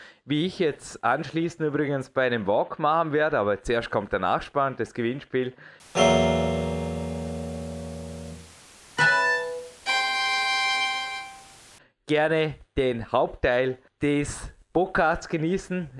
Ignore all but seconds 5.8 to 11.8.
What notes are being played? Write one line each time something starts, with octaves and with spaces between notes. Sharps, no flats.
E2 A#2 F#3 A#4 E5 C6
B4 E5 G#5 A5
G5 C6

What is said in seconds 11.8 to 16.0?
gerne den Hauptteil des Podcasts genießen.